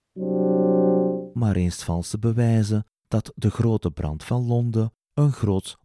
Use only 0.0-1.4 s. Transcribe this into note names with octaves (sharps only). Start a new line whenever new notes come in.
C2 F#3 D4 G4 C5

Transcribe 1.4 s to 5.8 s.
maar eens valse bewijzen dat de grote brand van Londen een groot